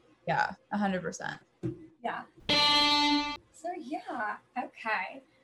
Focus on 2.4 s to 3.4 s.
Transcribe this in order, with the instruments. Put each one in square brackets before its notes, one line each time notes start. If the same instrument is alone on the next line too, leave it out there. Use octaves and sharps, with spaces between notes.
[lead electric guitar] D4 D5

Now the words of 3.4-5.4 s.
So yeah. Okay.